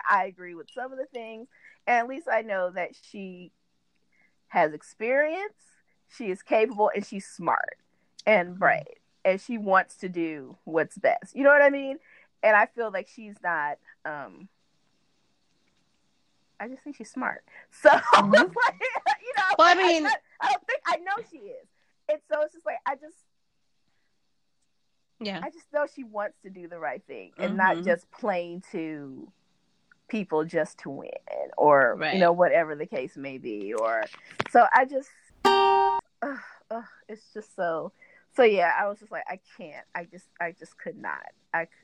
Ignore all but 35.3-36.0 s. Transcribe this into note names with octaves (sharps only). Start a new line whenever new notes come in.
G4 A#5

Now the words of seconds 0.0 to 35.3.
I agree with some of the things, and at least I know that she has experience, she is capable, and she's smart and bright, and she wants to do what's best. You know what I mean? And I feel like she's not. um I just think she's smart. So I Mhm. like, you know, Well, I I, mean- I don't think I know she is, and so it's just like I just yeah, I just know she wants to do the right thing and not Mhm. just playing to people just to win or Right. you know whatever the case may be or so I just